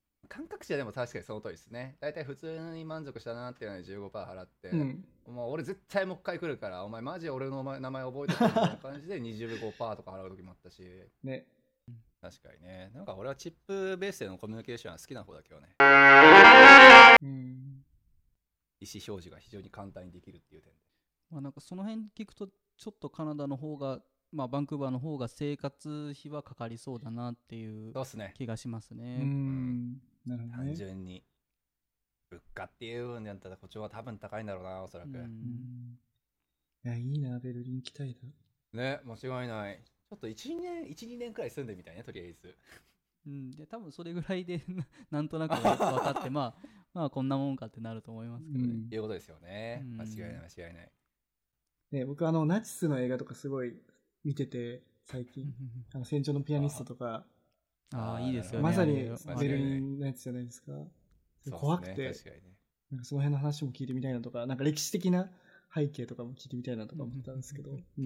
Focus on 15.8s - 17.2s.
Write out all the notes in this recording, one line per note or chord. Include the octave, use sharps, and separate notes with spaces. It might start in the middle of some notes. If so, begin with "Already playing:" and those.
Already playing: C#3
D#3
G3
A#3
C4
C#4
C4
A#3